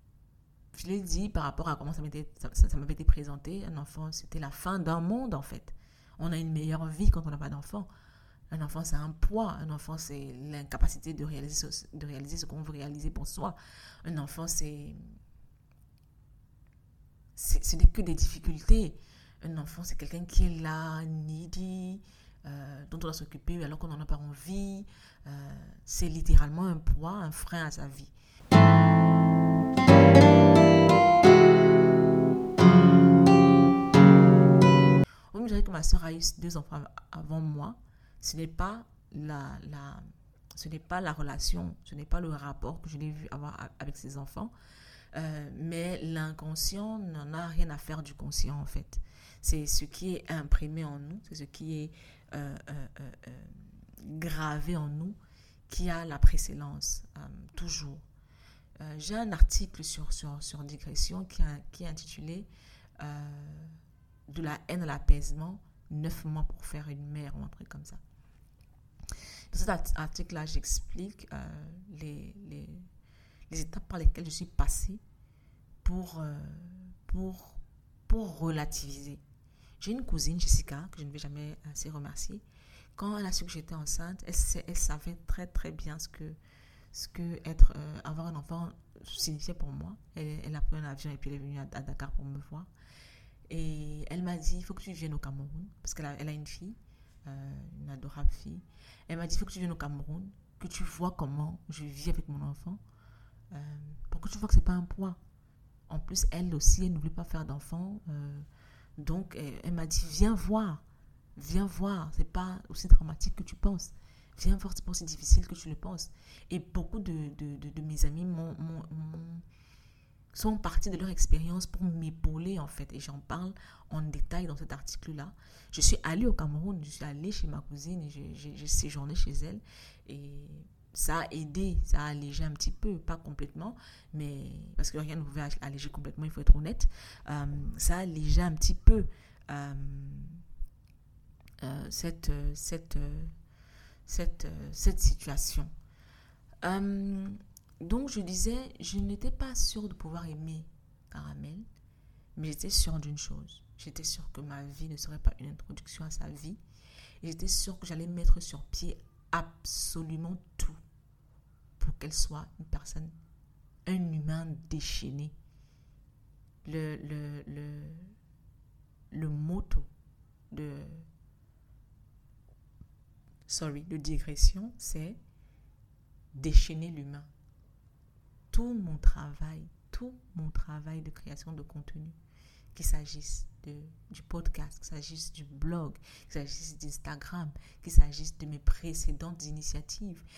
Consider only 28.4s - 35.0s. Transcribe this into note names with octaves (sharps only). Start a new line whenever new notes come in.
G#2 E3 A3 C4
C4
G2 E3 G3 A#3 C#4
C#4
D4
E4
F4
C3 E3 G#3 F#4
F#2 C#3 F3 F#4
G4
D#2 C#3 F#3
B4